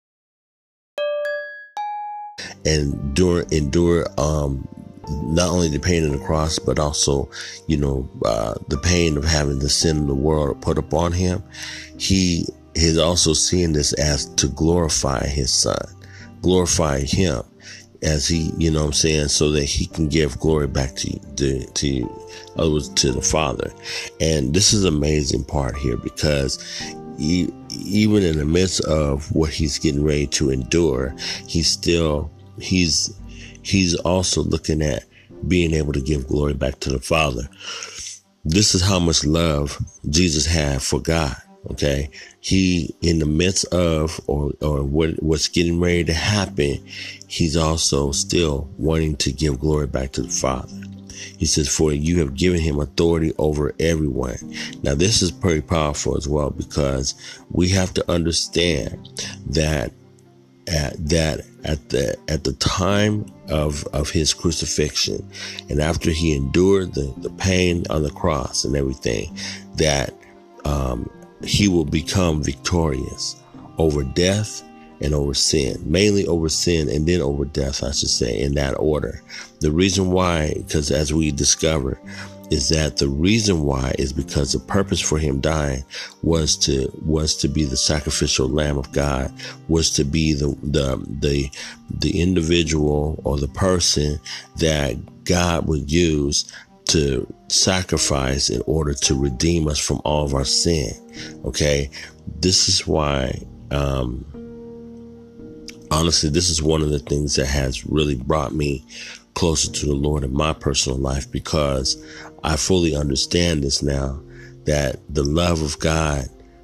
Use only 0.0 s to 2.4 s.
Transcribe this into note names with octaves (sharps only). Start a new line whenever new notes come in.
D5
G#6
G#5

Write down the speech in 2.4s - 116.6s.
and endure endure um, not only the pain of the cross, but also, you know, uh, the pain of having the sin of the world put upon him. He is also seeing this as to glorify his son, glorify him as he, you know I'm saying, so that he can give glory back to, to, to, others, to the father. And this is amazing part here because he, even in the midst of what he's getting ready to endure, he's still, he's, he's also looking at being able to give glory back to the Father. This is how much love Jesus had for God. Okay. He, in the midst of, or, or what, what's getting ready to happen, he's also still wanting to give glory back to the Father. He says, for you have given him authority over everyone. Now, this is pretty powerful as well because we have to understand that at that at the at the time of of his crucifixion and after he endured the, the pain on the cross and everything that um, he will become victorious over death and over sin mainly over sin and then over death i should say in that order. The reason why because as we discover is that the reason why is because the purpose for him dying was to was to be the sacrificial lamb of God, was to be the the the the individual or the person that God would use to sacrifice in order to redeem us from all of our sin. Okay, this is why. Um, honestly, this is one of the things that has really brought me closer to the Lord in my personal life because I fully understand this now that the love of God